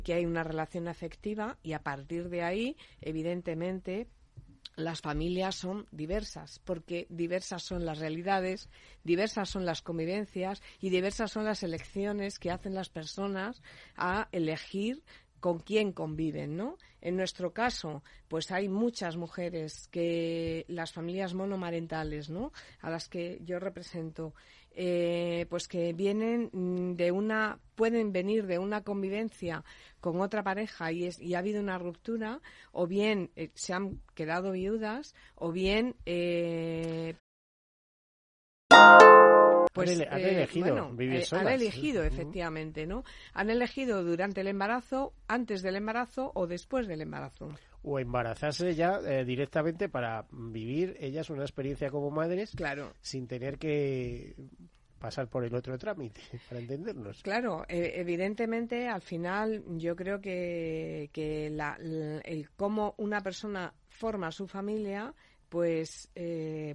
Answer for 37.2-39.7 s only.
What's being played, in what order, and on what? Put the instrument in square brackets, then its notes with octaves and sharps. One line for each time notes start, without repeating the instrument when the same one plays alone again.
[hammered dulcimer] D#3 F3 G#3 [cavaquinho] F5 A#5
[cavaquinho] A4